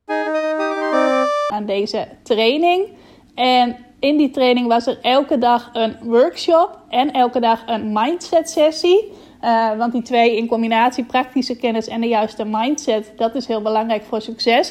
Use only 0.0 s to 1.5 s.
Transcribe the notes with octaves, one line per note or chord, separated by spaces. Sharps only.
D#4 G#4 G#5
D#4
D#5 D#6
D#4
G4 D#6
D6
D#4
C6
C4 D5 D6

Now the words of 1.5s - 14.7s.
aan deze training. En in die training was er elke dag een workshop en elke dag een mindset sessie. Uh, want die twee in combinatie, praktische kennis en de juiste mindset, dat is heel belangrijk voor succes.